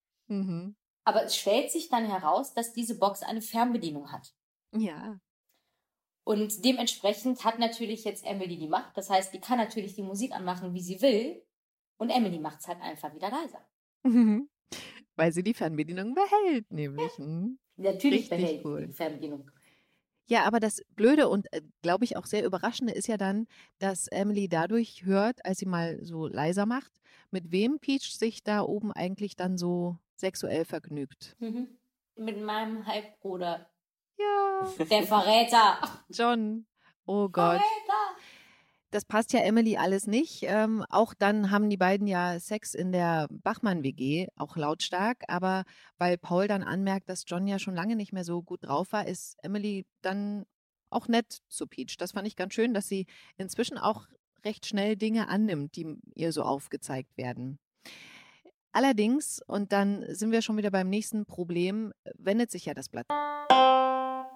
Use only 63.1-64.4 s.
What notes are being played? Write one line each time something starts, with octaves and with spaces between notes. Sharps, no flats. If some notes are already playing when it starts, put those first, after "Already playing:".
Already playing: D4
C4